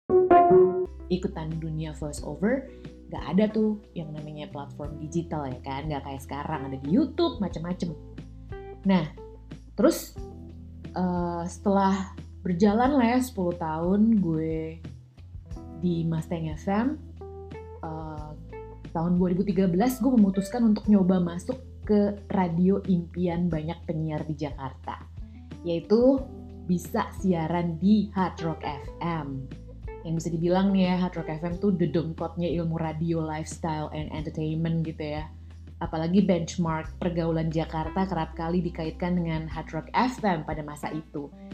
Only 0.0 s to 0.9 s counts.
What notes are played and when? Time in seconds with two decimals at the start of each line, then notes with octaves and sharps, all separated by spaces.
0.10 F#4
0.31 F4
0.50 F#3